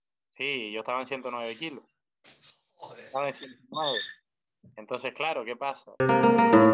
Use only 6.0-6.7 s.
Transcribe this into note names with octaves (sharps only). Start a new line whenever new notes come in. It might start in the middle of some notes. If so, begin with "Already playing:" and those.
Already playing: C3
A#3
A#3
A#3
A2